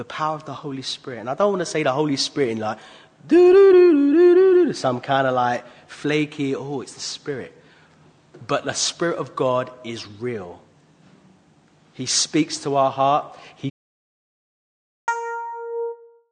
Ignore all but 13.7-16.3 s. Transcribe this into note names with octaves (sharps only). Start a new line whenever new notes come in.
A#4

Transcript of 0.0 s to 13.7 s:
power of the Holy Spirit. And I don't want to say the Holy Spirit in like, some kind of like flaky, oh, it's the Spirit. But the Spirit of God is real. He speaks to our heart, He